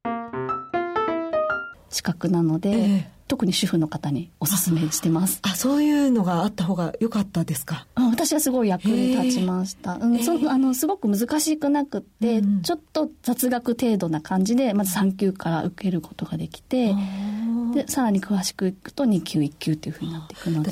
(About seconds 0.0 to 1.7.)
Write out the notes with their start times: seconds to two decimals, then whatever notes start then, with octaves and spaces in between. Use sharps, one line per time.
0.05 A#3
0.33 C3
0.49 E6
0.74 F4
0.96 A4
1.08 E4
1.33 D#5
1.50 F6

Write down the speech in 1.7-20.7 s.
資格なので、えー特に主婦の方にお勧めしてます。あ、そういうのがあった方が良かったですか？私はすごい役に立ちました。うん、そあの、すごく難しくなくって、うん、ちょっと雑学程度な感じで、まず3級から受けることができて、で、さらに詳しくいくと2級、1級っていうふうになっていくので。